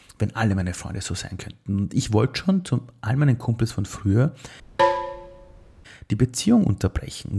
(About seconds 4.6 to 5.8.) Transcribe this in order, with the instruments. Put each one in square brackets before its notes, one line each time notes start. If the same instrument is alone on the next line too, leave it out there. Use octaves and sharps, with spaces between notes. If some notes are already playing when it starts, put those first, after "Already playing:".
[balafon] F4 C5 C#5 A5 B5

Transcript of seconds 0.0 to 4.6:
wenn alle meine Freunde so sein könnten. Und ich wollte schon zu all meinen Kumpels von früher